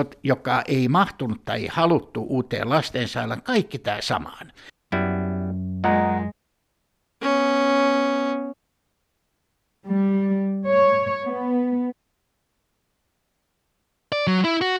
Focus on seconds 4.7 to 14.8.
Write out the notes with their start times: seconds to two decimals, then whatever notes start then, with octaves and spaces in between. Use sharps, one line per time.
4.92 F#2 G3 B3 E4
5.84 A#2 G#3 D#5 F#5 A#5
7.22 B3 C#4
9.85 G3
10.65 C#5
11.25 B3
14.12 D5
14.27 F#3
14.44 E4
14.61 F#4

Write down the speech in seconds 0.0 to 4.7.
joka ei mahtunut tai haluttu uuteen lastensairaalaan, kaikki tämä samaan.